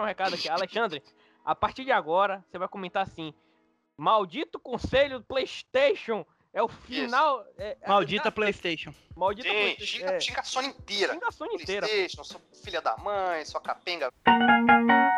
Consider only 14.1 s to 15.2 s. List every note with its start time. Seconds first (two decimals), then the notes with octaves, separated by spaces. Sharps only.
14.27 A#3 F#5 A#5
14.41 F#5
14.48 A#3 F5 G#5
14.68 A#3 F5 G#5
14.89 C#4 F#5 A#5